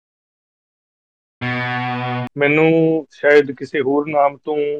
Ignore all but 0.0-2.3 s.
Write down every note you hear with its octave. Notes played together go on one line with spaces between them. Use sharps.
B2